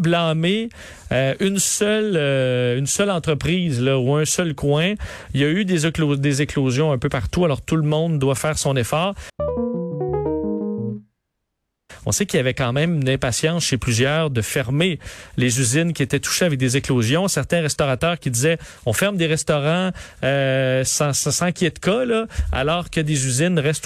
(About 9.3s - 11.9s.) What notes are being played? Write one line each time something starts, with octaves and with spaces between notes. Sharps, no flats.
D#2 D5
B4
A#3
F3
D3
F#4
D2
G#4
D#4 A#4
G#3
G#3
A#2